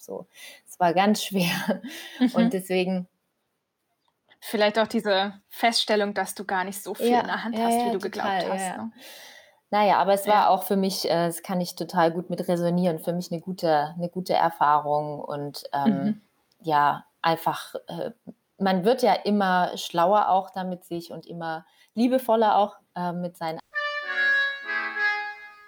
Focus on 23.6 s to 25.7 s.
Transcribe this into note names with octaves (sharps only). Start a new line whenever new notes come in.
D5
A#3 D4 F#4 C#5
A3 C4 E4 G4 G#4
G#4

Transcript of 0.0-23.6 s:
So, es war ganz schwer. Mhm. Und deswegen Vielleicht auch diese Feststellung, dass du gar nicht so viel ja, in der Hand ja, hast, wie ja, du total, geglaubt hast. Ne? Naja, aber es war auch für mich, äh, das kann ich total gut mit resonieren, für mich eine gute, eine gute Erfahrung und ähm, mhm. ja, einfach, äh, man wird ja immer schlauer auch damit sich und immer liebevoller auch äh, mit seinen